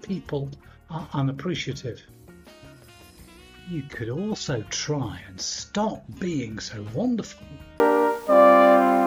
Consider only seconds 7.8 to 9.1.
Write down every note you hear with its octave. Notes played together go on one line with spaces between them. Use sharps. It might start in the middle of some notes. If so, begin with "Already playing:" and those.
Already playing: A#3 D4 G4 A#4
G3 C4 F4 D5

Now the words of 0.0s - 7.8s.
people are unappreciative you could also try and stop being so wonderful